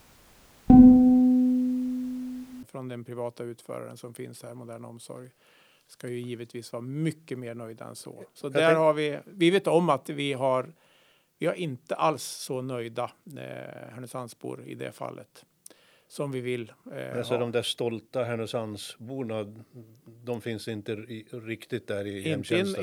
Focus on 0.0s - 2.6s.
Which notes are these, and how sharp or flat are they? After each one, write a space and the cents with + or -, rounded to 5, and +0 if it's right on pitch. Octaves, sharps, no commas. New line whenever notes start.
B3 +40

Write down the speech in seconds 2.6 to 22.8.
från den privata utföraren som finns här, Modern Omsorg, ska ju givetvis vara mycket mer nöjda än så. Så där har vi, vi vet om att vi har vi har inte alls så nöjda eh, Härnösandsbor i det fallet som vi vill. Eh, alltså ha. de där stolta Härnösandsborna, de finns inte riktigt där i inte hemtjänsten?